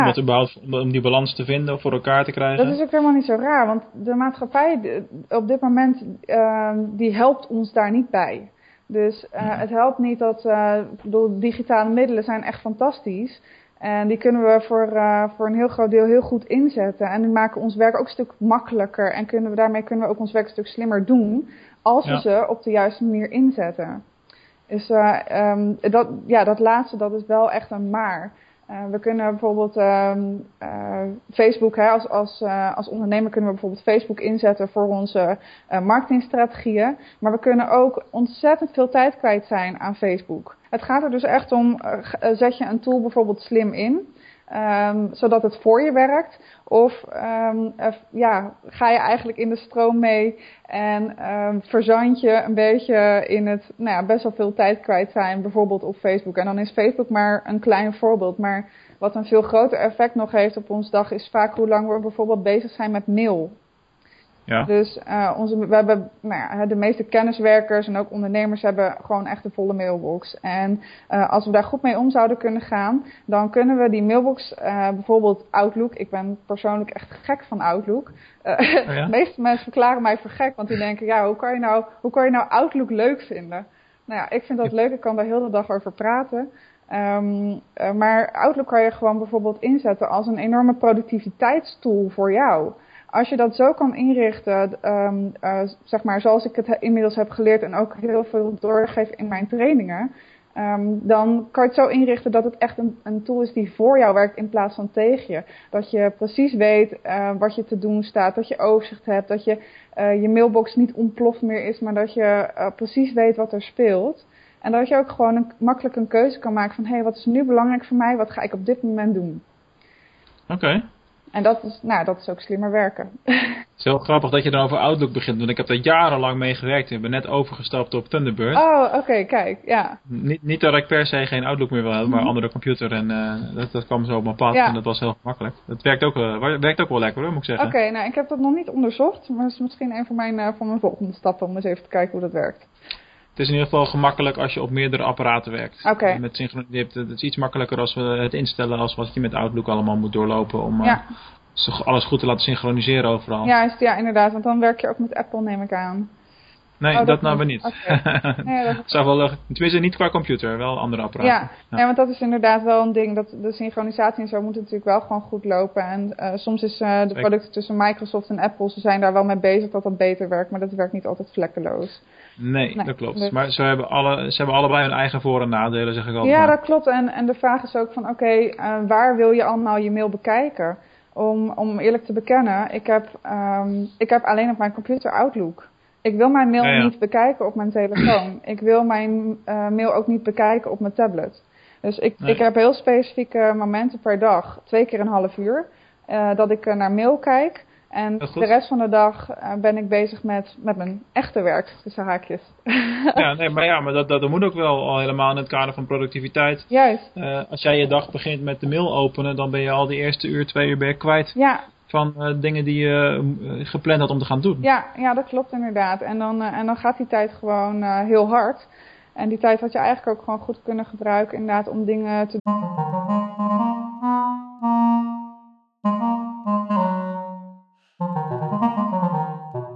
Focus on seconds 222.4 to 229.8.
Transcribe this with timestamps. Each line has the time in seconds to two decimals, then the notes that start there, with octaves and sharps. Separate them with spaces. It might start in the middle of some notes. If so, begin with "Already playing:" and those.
222.47 G#3
222.62 F3
222.77 D#3
222.93 F#3
223.08 G#3
223.39 G#3
223.49 G#3
223.59 A#3
224.00 B3
224.62 A#3
225.85 G#3
226.00 A#3
226.46 G#3
226.69 G#3
226.77 F#3
228.00 F3
228.15 D#3
228.31 B2
228.41 D#3
228.52 G#3
228.62 A#3
228.77 G#3
228.92 F#3
229.02 F3
229.12 D#3
229.54 B2